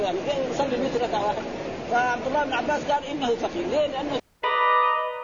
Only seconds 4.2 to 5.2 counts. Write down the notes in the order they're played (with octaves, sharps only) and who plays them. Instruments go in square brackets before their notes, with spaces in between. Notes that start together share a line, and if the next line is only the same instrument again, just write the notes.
[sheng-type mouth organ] B4 D#5 A#5 [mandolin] D5 B5